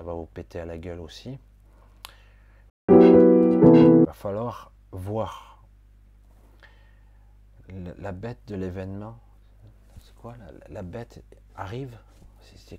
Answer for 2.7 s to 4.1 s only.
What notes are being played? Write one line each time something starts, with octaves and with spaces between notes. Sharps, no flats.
F#3 B3 E4 G4
B4
C3 E3 B3 E4 A4
B4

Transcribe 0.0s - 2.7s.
va vous péter à la gueule aussi. Il